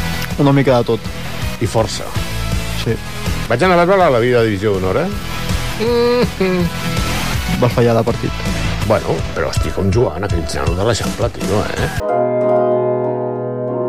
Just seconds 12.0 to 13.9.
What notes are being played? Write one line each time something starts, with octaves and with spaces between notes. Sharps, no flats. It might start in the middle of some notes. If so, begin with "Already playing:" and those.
Already playing: G#3 D#4 B4 D#5
B2 F5
G#3 D#4 D#5
F5
D#5
B2
G#3 D#4
B2
F#3 C#4 F4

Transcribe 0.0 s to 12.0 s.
Una mica de tot. I força. Sí. Vaig anar a veure la vida de divisió d'honor, eh? Mm Vas fallar de partit. Bueno, però estic com jugant aquell nano de l'Eixample, tio, eh?